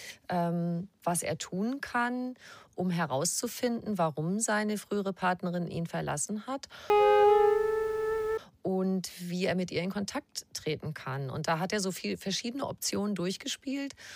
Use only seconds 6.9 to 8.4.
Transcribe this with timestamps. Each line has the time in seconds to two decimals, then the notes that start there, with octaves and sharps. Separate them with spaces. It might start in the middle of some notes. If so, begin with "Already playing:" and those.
Already playing: G#4
6.99 C5
7.26 A4